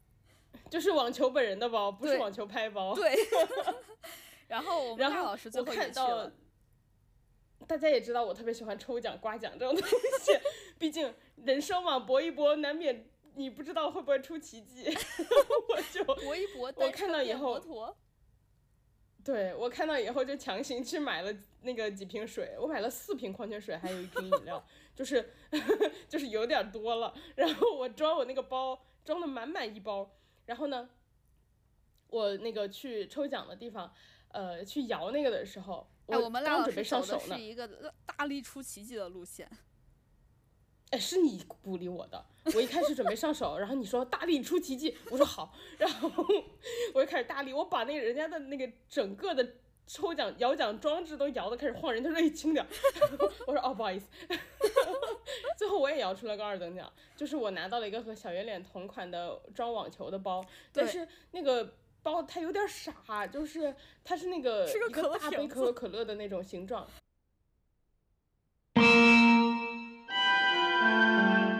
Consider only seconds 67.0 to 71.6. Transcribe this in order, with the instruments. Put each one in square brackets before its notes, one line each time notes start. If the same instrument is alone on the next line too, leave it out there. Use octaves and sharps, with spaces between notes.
[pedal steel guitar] A#3 C6 D6 [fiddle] A#4 E6
[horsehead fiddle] B4 G5 [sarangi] B5 [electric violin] G6
[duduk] F4
[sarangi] A3
[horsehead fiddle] G3